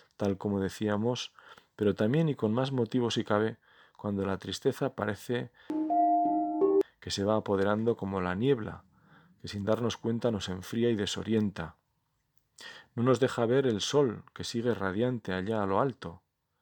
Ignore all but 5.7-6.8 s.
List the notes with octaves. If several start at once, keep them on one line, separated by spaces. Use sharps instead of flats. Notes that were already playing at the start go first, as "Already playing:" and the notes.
Already playing: D#4
F5
D#4
G4